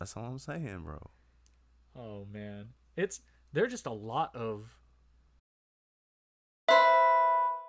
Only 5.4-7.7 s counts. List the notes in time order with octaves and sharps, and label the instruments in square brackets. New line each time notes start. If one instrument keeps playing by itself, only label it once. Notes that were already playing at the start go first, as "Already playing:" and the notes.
[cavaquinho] B4 C5 B5 [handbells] E5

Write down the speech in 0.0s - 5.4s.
That's all I'm saying, bro. Oh man, it's there are just a lot of